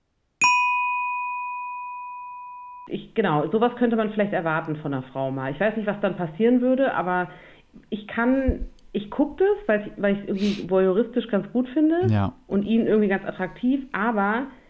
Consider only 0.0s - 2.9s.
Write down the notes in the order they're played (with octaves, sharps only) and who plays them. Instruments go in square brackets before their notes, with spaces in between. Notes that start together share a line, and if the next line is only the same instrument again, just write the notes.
[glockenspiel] B5 D#7